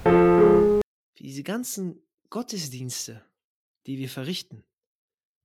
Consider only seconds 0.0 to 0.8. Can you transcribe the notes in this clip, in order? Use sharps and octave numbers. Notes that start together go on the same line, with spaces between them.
F3 A4
G#3